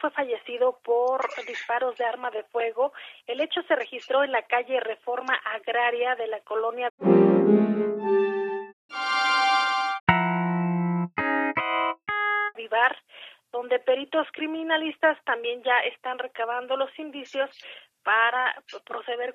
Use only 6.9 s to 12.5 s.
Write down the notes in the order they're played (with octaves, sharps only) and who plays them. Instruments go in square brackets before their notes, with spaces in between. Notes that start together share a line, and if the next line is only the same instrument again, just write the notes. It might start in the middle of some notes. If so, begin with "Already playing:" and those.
[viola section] F3 G3 A#3 C4 C#4 G4
G#3 A3
G4 A5
[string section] G5 C6 D6 F6
[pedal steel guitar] F3 E4 E5 F#5 A#5
C#4 D#4 G#4
E4 C5 D#5 E5 F#5
G#4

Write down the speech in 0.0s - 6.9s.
fue fallecido por disparos de arma de fuego. El hecho se registró en la calle Reforma Agraria de la colonia